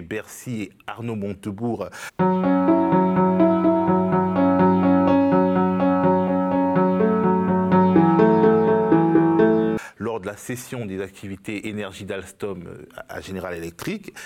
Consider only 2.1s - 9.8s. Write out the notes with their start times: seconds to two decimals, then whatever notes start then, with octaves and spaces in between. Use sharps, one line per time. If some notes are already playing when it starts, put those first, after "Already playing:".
2.19 F#3
2.43 C#4
2.68 E4
2.92 F#3
3.16 F#3
3.40 E4
3.64 E4
3.88 F#3
4.12 F#3
4.36 C#4
4.59 F#3
4.83 C#4
5.07 C#4
5.32 F#3
5.56 F#3
5.80 C#4
6.03 F#3
6.27 C#4
6.51 C#4
6.75 F#3
7.00 A3
7.23 F#3
7.48 F#3
7.72 F#3
7.96 E3
8.19 A3
8.43 A3
8.67 A3
8.92 E3
9.15 E3
9.39 A3